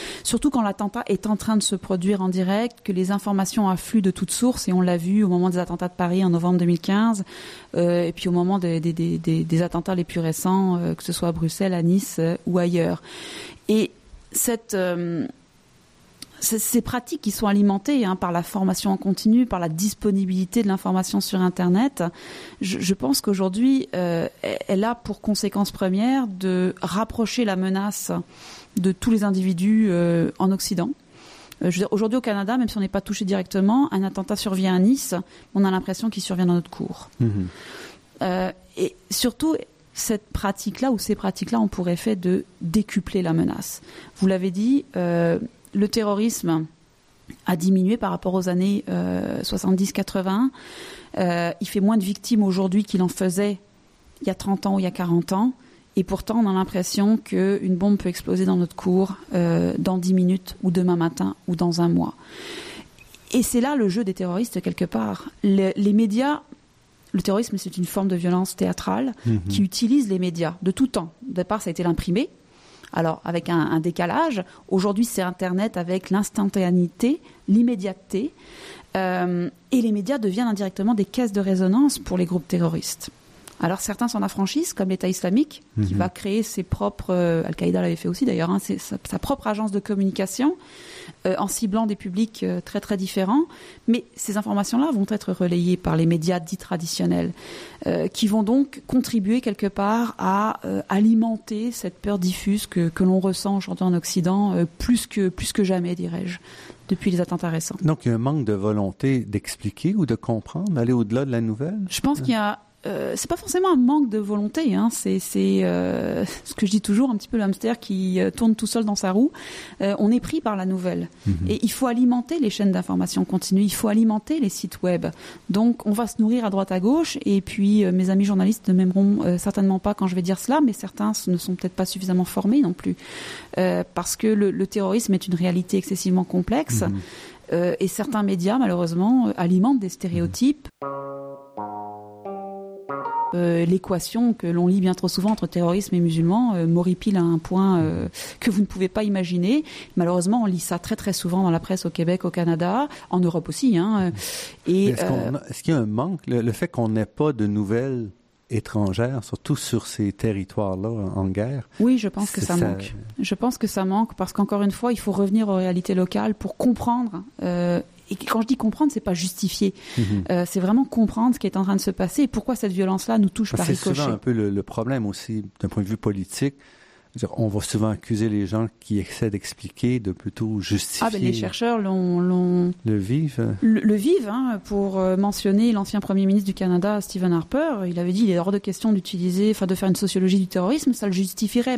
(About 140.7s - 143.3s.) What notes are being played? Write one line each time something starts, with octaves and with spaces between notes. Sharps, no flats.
C#3
G#2
G3
C#3
A#4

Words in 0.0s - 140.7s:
Surtout quand l'attentat est en train de se produire en direct, que les informations affluent de toutes sources et on l'a vu au moment des attentats de Paris en novembre 2015 euh, et puis au moment des, attentats les plus récents, euh, que ce soit à Bruxelles, à Nice ou ailleurs. Et cette ces pratiques qui sont alimentées hein, par la formation en continu, par la disponibilité de l'information sur Internet, je, je pense qu'aujourd'hui, euh, elle a pour conséquence première de rapprocher la menace de tous les individus euh, en Occident. Euh, aujourd'hui au Canada, même si on n'est pas touché directement, un attentat survient à Nice, on a l'impression qu'il survient dans notre cours. Mmh. Euh, et surtout, cette pratique-là ou ces pratiques-là ont pour effet de décupler la menace. Vous l'avez dit, euh, le terrorisme a diminué par rapport aux années 70-80. Euh, euh, il fait moins de victimes aujourd'hui qu'il en faisait il y a 30 ans ou il y a 40 ans. Et pourtant, on a l'impression qu'une bombe peut exploser dans notre cours euh, dans 10 minutes ou demain matin ou dans un mois. Et c'est là le jeu des terroristes quelque part. les médias le terrorisme, c'est une forme de violence théâtrale mmh qui utilise les médias de tout temps. Départ, ça a été l'imprimé, alors avec un, décalage. Aujourd'hui, c'est Internet avec l'instantanéité, l'immédiateté, euh, et les médias deviennent indirectement des caisses de résonance pour les groupes terroristes. Alors certains s'en affranchissent, comme l'État islamique, qui mhm. va créer ses propres, euh, Al-Qaïda l'avait fait aussi d'ailleurs, hein, sa, sa, propre agence de communication, euh, en ciblant des publics euh, très très différents. Mais ces informations-là vont être relayées par les médias dits traditionnels, qui vont donc contribuer quelque part à alimenter cette peur diffuse que, que l'on ressent aujourd'hui en Occident, plus que plus que jamais, dirais-je depuis les attentats récents. Donc il y a un manque de volonté d'expliquer ou de comprendre, d'aller au-delà de la nouvelle? Je pense qu'il y a euh, c'est pas forcément un manque de volonté. Hein. C'est euh, ce que je dis toujours, un petit peu le hamster qui euh, tourne tout seul dans sa roue. Euh, on est pris par la nouvelle. Mhm. Et il faut alimenter les chaînes d'information continue. Il faut alimenter les sites web. Donc, on va se nourrir à droite à gauche. Et puis, mes amis journalistes ne m'aimeront certainement pas quand je vais dire cela, mais certains ne sont peut-être pas suffisamment formés non plus, parce que le, le, terrorisme est une réalité excessivement complexe. Mhm. Euh, et certains médias, malheureusement, euh, alimentent des stéréotypes.